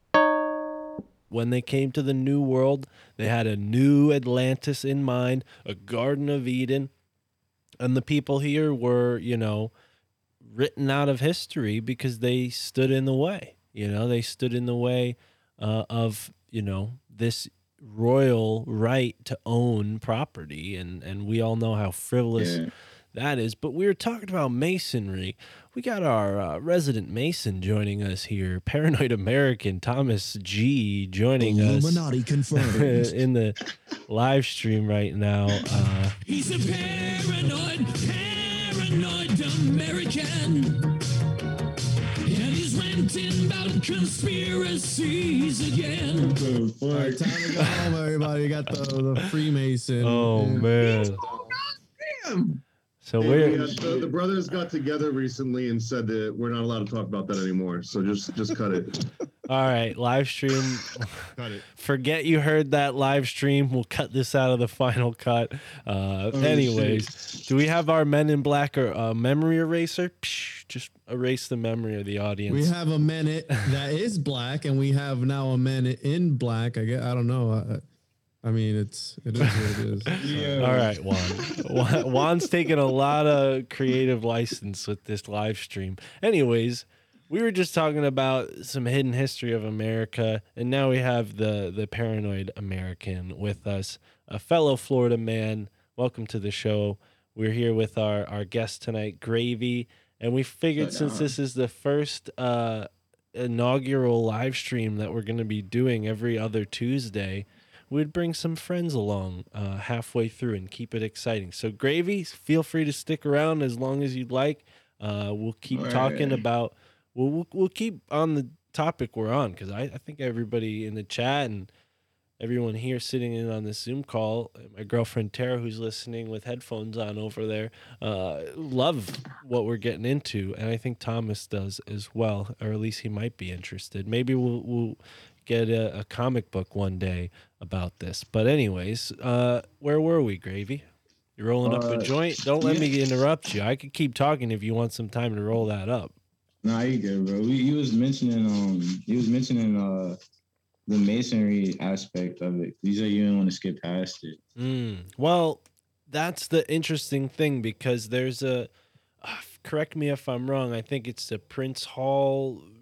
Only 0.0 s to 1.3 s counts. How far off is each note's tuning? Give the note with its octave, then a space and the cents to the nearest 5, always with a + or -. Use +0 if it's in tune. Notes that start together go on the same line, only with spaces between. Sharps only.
D#4 -20 C#5 +0